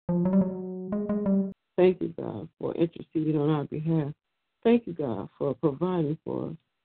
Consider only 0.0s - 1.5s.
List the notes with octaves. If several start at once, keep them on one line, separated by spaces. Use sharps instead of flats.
F3
F#3
G3
F#3
G#3
G#3
G3